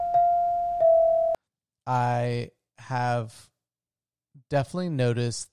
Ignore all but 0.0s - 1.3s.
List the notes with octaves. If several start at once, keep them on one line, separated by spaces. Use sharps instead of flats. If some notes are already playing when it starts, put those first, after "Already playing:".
Already playing: F5
F5
E5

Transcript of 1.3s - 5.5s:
I have definitely noticed